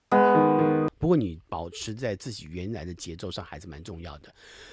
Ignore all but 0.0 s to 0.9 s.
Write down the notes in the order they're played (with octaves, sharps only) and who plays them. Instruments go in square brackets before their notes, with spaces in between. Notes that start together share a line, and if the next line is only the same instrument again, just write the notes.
[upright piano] G#3 [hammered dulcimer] B3
[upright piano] D#3
D#3